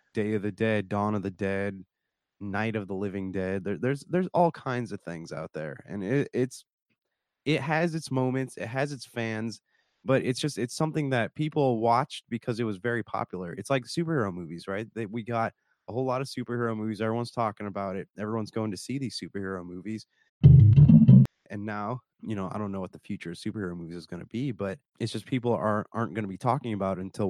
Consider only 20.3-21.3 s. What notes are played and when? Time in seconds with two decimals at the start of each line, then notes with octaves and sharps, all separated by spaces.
20.44 E2 C3 D#3
20.59 G#2
20.76 D#1 D3
20.88 D#3 E3 A3 A#3
21.08 C3 F#3 G3 A3